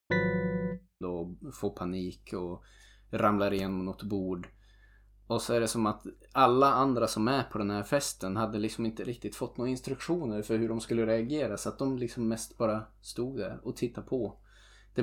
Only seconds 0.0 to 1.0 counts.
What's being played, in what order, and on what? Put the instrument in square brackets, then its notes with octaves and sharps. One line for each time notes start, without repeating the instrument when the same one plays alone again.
[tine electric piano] G#1 F3 F#3 B4 A6 B6